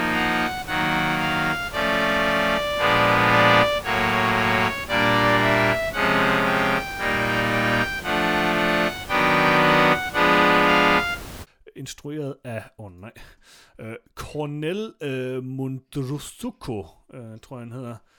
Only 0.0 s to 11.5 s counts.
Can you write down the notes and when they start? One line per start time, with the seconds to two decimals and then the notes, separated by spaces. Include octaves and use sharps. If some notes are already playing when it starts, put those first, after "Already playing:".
Already playing: F3 A#3 D#4
0.14 F#5
0.67 D#3 F#3 A#3 F#5
1.20 F5
1.72 F3 A3 C#4 D5
2.77 A#2 F3 G#3 B3 D4
3.30 D5
3.83 A2 F#3 A#3 C#5
4.36 C#5
4.88 A#2 G3 A#3 D4 D5
5.41 E5
5.93 C3 F3 G#3 C#4 F#5
6.45 G5
6.98 A#2 G3 A#3 D#4
7.51 G5
8.03 F3 A3 D4 F#5
8.56 F#5
9.09 D#3 F#3 B3 D4 G5
9.61 F#5
10.13 F3 G#3 B3 D4 F#5
10.66 F5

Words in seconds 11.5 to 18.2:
instrueret af, åh oh, nej, øh, Cornel øh, Mundrusuko, øh, tror jeg han hedder.